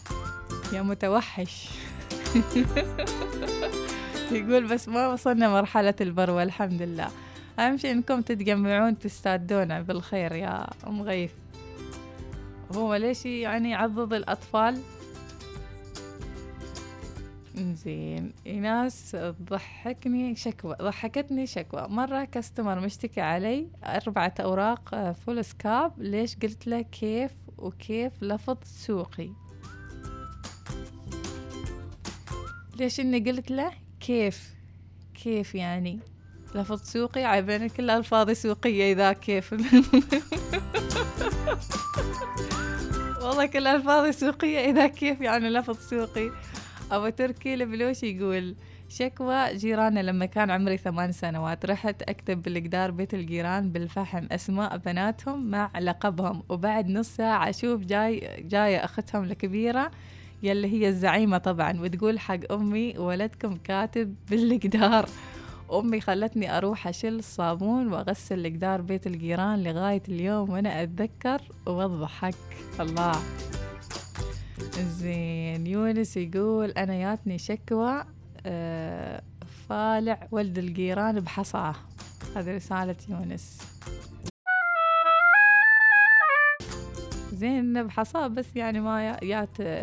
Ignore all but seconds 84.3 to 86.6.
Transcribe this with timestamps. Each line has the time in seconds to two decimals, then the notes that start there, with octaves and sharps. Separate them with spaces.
84.47 F#5
84.62 F5
84.75 E5
85.05 E5
85.20 F5
85.34 G#5
85.63 A5
85.80 A5
85.92 G#5
86.06 A5
86.21 D#5
86.29 C#5
86.36 D5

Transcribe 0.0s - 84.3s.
يا متوحش. يقول بس ما وصلنا مرحلة البروة الحمد لله. أهم شيء إنكم تتجمعون تستادون بالخير يا أم غيث. هو ليش يعني يعضض الأطفال؟ زين. ناس ضحكني شكوى ضحكتني شكوى. مرة كاستمر مشتكي علي أربعة أوراق آه، فول سكاب ليش قلت له كيف وكيف لفظ سوقي؟ ليش إني قلت له كيف؟ كيف يعني؟ لفظ سوقي عيبين كل ألفاظي سوقية إذا كيف. والله كل ألفاظي سوقية إذا كيف يعني لفظ سوقي. أبو تركي البلوش يقول شكوى جيراننا لما كان عمري ثمان سنوات رحت أكتب بالجدار بيت الجيران بالفحم أسماء بناتهم مع لقبهم وبعد نص ساعة أشوف جاي جاية أختهم الكبيرة يلي هي الزعيمة طبعا وتقول حق أمي ولدكم كاتب بالجدار أمي خلتني أروح أشيل الصابون وأغسل الجدار بيت الجيران لغاية اليوم وأنا أتذكر وأضحك. الله. زين يونس يقول أنا ياتني شكوى آه، فالع ولد الجيران بحصاه. هذه رسالة يونس.